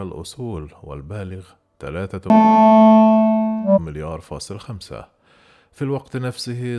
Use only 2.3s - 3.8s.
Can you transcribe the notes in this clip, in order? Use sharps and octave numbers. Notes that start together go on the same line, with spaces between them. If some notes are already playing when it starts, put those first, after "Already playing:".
Already playing: A3
G3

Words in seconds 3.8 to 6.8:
مليار فاصل خمسة. في الوقت نفسه